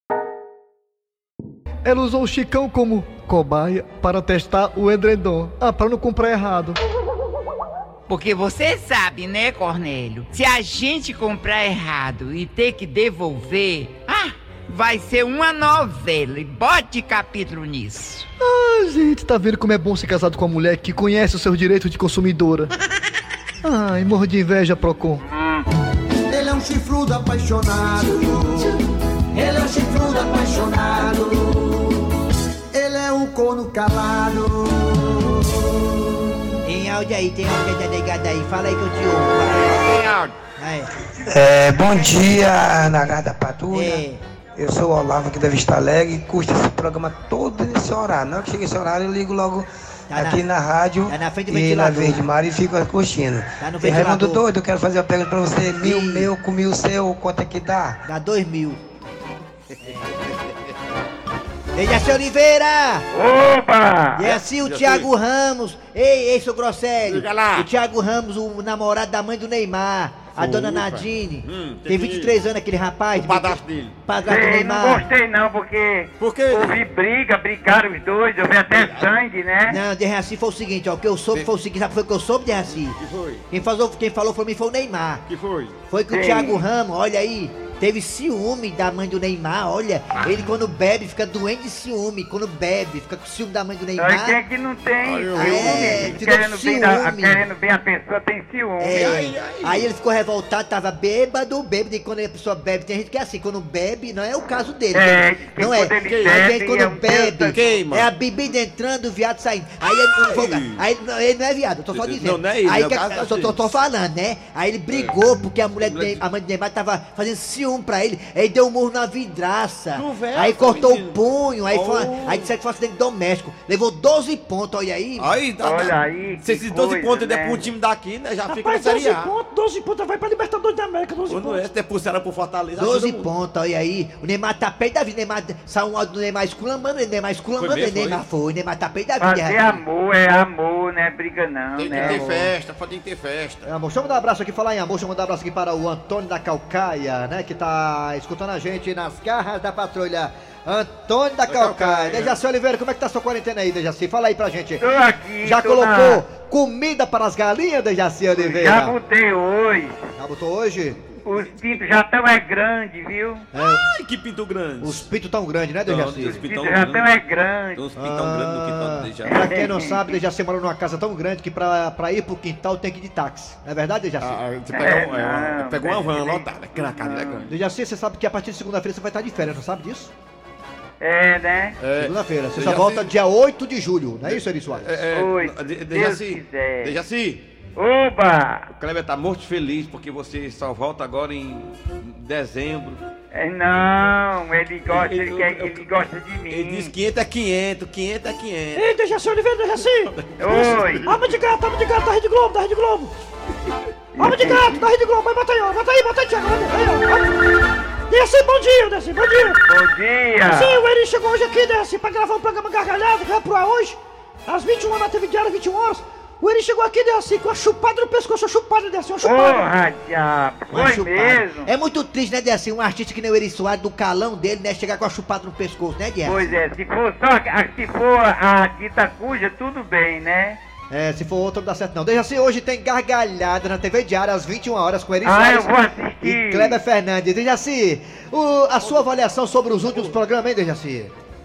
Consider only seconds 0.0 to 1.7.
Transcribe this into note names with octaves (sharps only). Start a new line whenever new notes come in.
G#4 A#4 D#5 F#5 A5 A#5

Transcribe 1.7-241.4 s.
ela usou o Chicão como cobaia para testar o edredom. Ah, para não comprar errado. Porque você sabe, né, Cornélio? Se a gente comprar errado e ter que devolver, vai ser uma novela. E bote capítulo nisso. Ah, gente, tá vendo como é bom ser casado com uma mulher que conhece os seus direitos de consumidora? Ai, morro de inveja, Procon. Ele é um chifrudo apaixonado. Ele é um chifrudo apaixonado. Ele é um corno calado. Tem áudio aí, tem áudio da negada aí. Fala aí que eu te ouvo. Tem áudio. Aí. É, bom dia, Nagada Patrulha. É. Eu sou o Olavo aqui da Vista Alegre e curto esse programa todo nesse horário. Na hora que chega esse horário, eu ligo logo Tá na- aqui na, rádio tá na frente do e na. Verde Mar e fico curtindo. Tá no E Raimundo. Doido, eu quero fazer uma pergunta pra você. Mil meu com mil seu, quanto é que dá? Dá dois mil. Ei, Jaci Oliveira! Opa! E assim o Jaci. Thiago Ramos. Ei, ei, seu Grosselio. Diga lá. O Thiago Ramos, o namorado da mãe do Neymar. A dona Nadine. Hum, tem que 23 anos aquele rapaz. O padrasto dele. Padrasto Ei, não Neymar. gostei não, porque Por quê? houve briga, brigaram os dois, houve até sangue, né? Não, de Reaci foi o seguinte, ó. O que eu soube foi o seguinte, sabe o que eu soube, de Reaci? que foi? Quem falou, quem falou foi mim foi o Neymar. que foi? Foi que o Sim. Thiago Ramos, olha aí, teve ciúme da mãe do Neymar, olha. Ele quando bebe fica doente de ciúme. Quando bebe, fica com ciúme da mãe do Neymar. quem é que não tem Ai, eu- ciúme? É, querendo, com bem da, ciúme. querendo bem a pessoa tem ciúme. É, aí ele ficou revoltado, tava bêbado, bêbado, e quando a pessoa bebe, tem gente que é assim, quando bebe, não é o caso dele. É, né? não é. bebe, gente quando é um bebe, Queima. é a bebida entrando, o viado saindo. Aí ele não, aí ele não- ele não é viado, eu tô só Não, dizendo. não é ele, aí é o que- eu tô, tô, tô falando, né? Aí ele brigou porque a mulher, a mãe de Neymar tava fazendo ciúme um pra ele, ele deu um murro na vidraça. Conversa, aí cortou menino. o punho, aí, foi, Oh. aí disseram que foi um acidente doméstico. Levou 12 pontos, olha aí. Aí, tá, Olha aí, Se que esses 12 coisa, pontos der né? pra um time daqui, né? Já fica na Rapaz, Série 12 A. pontos, 12 pontos, vai pra Libertadores da América, 12 Quando pontos. é, der pulseira pro Fortaleza. 12 ajuda muito. pontos, olha aí. O Neymar tá perto da vida. Neymar saiu um áudio do Neymar esculambando, Neymar esculambando, Foi mesmo, Neymar foi. O Neymar tá perto da vida. Fazer amor é amor, não é briga não, Tem que né? ter festa, tem que ter festa. É, amor, deixa eu mandar um abraço aqui, falar em amor, deixa eu mandar um abraço aqui para o Antônio da Calcaia, né, que tá escutando a gente nas garras da patrulha. Antônio da, Calcaia. Dejaci Oliveira, como é que tá sua quarentena aí, Dejaci? Fala aí pra gente. Tô aqui, Já tô colocou na- comida para as galinhas, Dejaci Oliveira? Já botei hoje. Já botou hoje? Os pintos já estão é grande, viu? É, Ai, que pinto grande. os pitos tão grandes, né, Dejaci? os pintos já estão é grande. grande. Tem uns pitão grandes no quintal do Ah, Dejaci. pra quem não sabe, Dejaci mora numa casa tão grande que pra, pra ir pro quintal tem que ir de táxi. Não é verdade, Dejaci? Ah, você pegou, É, é, uma, não, pegou uma van lotada, aquela casa é grande. Dejaci, você sabe que a partir de segunda-feira você vai estar de férias, não sabe disso? É, né? É, Segunda-feira. Você só volta dia 8 de julho, não é isso, Eri Soares? É, é, Oi, de- Deus Dejaci. Dejaci, Oba! o Kleber tá morto feliz porque você só volta agora em dezembro. É, não, ele gosta, Ele- ele, quer- eu- ele gosta de mim. Ele diz 500 é 500, 500 é 500. Ei, Dejaci Oliveira, Dejaci! Oi! Alma de gato, alma de gato, da Rede Globo, da Rede Globo! Alma de gato, da Rede Globo, vai, bota aí, ó, bota aí, bota aí, Thiago, aí, ó. Dejaci, bom dia, Dejaci, bom dia! Bom dia! Sim, o Eri chegou hoje aqui, Dejaci, pra gravar um programa gargalhado, que vai pro ar hoje, às 21 na TV Diária, 21 horas. O Eri chegou aqui, Dejaci, com a chupada no pescoço, a chupada, Dejaci, uma chupada. Porra, diabo! Foi chupada. mesmo? É muito triste, né, Dejaci? Um artista que nem o Eri Soares, do calão dele, né? Chegar com a chupada no pescoço, né, Dejaci? Pois é, se for só a- se for a dita cuja, tudo bem, né? É, se for outro não dá certo não. Dejaci, hoje tem gargalhada na TV Diária às 21 horas com Eri Ah, eu vou assistir. e Kleber Fernandes. Dejaci, o, a sua avaliação sobre os últimos programas, hein, Dejaci?